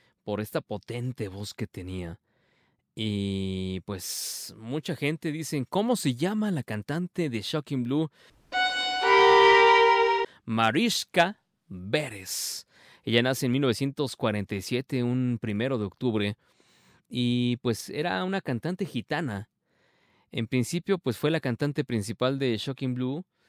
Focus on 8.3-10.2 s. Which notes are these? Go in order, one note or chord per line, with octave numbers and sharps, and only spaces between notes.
F#5
G4 A#4 B5